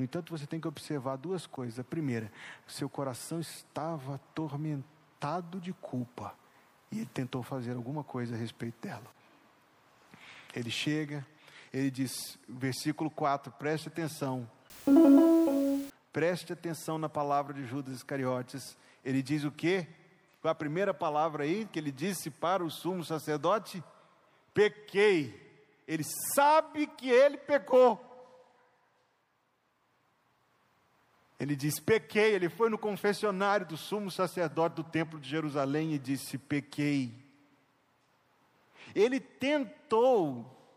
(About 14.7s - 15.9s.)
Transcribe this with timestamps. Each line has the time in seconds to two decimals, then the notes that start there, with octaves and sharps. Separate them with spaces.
14.87 C#4
14.96 E4
15.05 C#4
15.17 E4
15.47 C#4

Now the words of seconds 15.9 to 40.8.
preste atenção na palavra de Judas Iscariotes. Ele diz o quê? A primeira palavra aí que ele disse para o sumo sacerdote? Pequei ele sabe que ele pecou. Ele diz: pequei. Ele foi no confessionário do sumo sacerdote do templo de Jerusalém e disse: pequei. Ele tentou